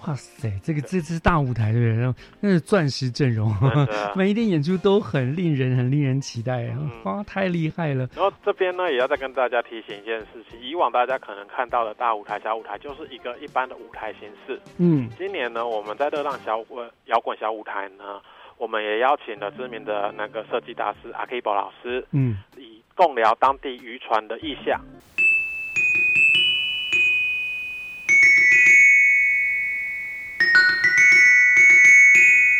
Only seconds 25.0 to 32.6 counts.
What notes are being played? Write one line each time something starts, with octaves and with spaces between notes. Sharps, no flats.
E7
D#7
D#7
E7
F#7
D#7
C#7
B6
B6
D#7
C#7
A#6
F#6
F#6
B6
C#7
B6
C#7
B6
C#7
D#7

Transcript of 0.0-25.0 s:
哇塞，这个这次大舞台对不对？然后那是钻石阵容，每一天演出都很令人很令人期待，嗯哇，太厉害了。然后这边呢，也要再跟大家提醒一件事情：以往大家可能看到的大舞台、小舞台，就是一个一般的舞台形式。嗯今年呢，我们在热浪小滚摇滚小舞台呢，我们也邀请了知名的那个设计大师阿 K 宝老师，嗯以共聊当地渔船的意象